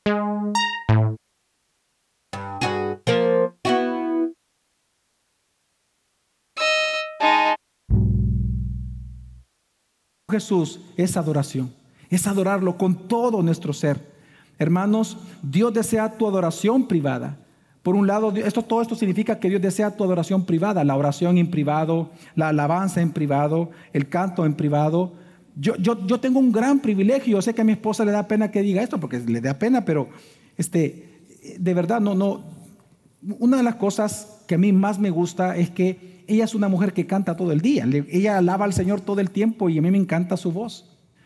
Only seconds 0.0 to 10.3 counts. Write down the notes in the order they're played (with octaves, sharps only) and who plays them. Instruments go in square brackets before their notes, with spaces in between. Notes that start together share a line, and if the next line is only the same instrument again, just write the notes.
[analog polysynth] G#3
A#5
A2
[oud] G2
G2 F#4 G#4
F3 A#3 A#4
B3 E4 F#4
[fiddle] D#5 E6
[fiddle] G#3 D#4 [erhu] A5
[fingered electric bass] B1 G#2 F#3